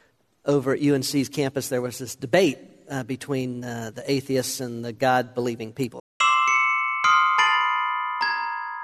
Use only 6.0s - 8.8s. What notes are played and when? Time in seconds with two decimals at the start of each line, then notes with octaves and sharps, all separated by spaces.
6.20 C6 D6 E6 C7 E7 F#7
6.48 C#7
7.04 C6 D#6 F6 C7 D7
7.38 A5 B5 A6 C7 D7 F#7
8.21 A#5 G#6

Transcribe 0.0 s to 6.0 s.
over at UNC's campus, there was this debate uh, between uh, the atheists and the God believing people.